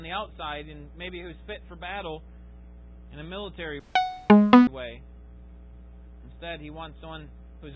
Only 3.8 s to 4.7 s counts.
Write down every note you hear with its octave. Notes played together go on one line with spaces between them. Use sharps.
F#5
G#3
B3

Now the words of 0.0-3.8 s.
the outside and maybe who's fit for battle in a military